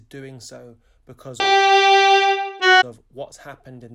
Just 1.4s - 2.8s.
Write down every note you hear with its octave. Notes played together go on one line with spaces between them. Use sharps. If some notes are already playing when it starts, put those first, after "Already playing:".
Already playing: G4
F#4